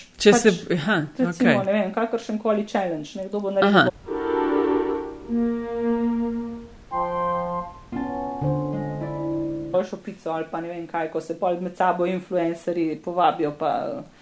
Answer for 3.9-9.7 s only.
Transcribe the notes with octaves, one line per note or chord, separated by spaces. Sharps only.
D4 E4 F#4 G4 A4 A#4
A#3
F3 G5 C6
B3 C#4 F4 A5
D3 C5
G#3
E4 D5